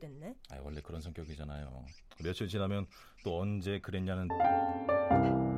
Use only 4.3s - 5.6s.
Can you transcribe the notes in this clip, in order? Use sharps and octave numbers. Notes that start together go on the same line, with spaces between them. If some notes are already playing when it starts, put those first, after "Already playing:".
Already playing: F2 A5
F5
G5
D5
C2 C3 E3 F5